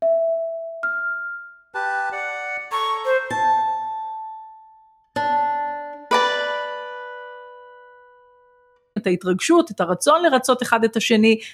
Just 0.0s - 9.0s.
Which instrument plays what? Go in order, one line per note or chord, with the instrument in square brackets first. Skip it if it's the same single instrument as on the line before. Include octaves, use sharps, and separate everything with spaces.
[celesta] E5
F6
[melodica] G4 B4 A5
D5 F#5
[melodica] A4 A#5 [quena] C#6
[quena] C5
[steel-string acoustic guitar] A5
D4
[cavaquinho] B4 D5 A5